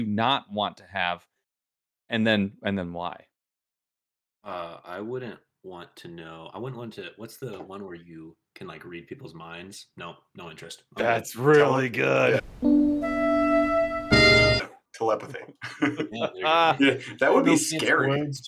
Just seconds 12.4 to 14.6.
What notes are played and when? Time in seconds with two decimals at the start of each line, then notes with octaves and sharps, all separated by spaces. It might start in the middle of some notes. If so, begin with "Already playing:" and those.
12.62 B3 D4
13.02 E5
14.11 C#2 A#2 A#3 D#4 G4 G#4 D#5 F5